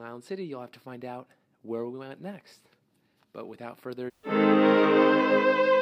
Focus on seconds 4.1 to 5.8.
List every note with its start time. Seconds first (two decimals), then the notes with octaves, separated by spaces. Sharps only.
4.26 D#3 G#3 C4 A4
4.61 A#4
4.93 C5